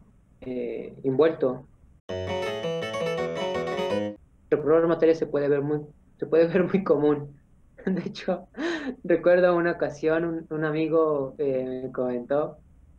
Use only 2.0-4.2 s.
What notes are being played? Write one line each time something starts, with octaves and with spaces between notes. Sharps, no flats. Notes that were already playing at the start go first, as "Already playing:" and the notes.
F#2
C#3 F#3
A4
A2 G#4
E3
A2 A4
C#5
E3
A4
E2 F#4
C#3 F#3 E4
E2 F#4
F#4
C#3
F#3 G#4
G#2 B4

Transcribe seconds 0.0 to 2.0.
eh, envuelto.